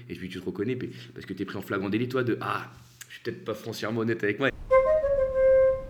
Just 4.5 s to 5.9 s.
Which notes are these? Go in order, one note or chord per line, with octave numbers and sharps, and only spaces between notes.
C5
D#5
C#5
C5
C5